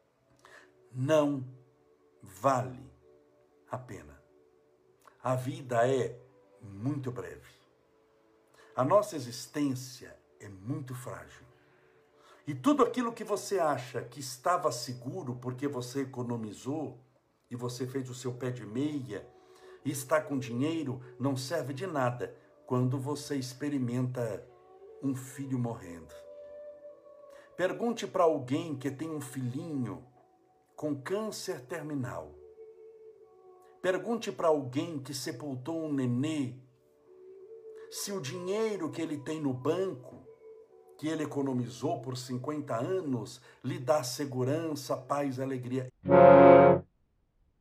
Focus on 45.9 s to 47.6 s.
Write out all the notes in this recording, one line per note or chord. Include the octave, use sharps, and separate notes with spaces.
F#2 C#3 F3